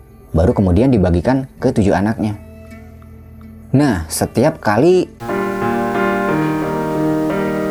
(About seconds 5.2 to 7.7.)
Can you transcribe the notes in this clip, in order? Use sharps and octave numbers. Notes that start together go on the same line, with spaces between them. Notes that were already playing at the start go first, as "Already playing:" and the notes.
Already playing: A#2
G3 D4 F4
A#2
G3 D4 F4
D#3
G3 A#3 D#4
D#3
G3 A#3 D#4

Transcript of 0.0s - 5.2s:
baru kemudian dibagikan ke tujuh anaknya. Nah, setiap kali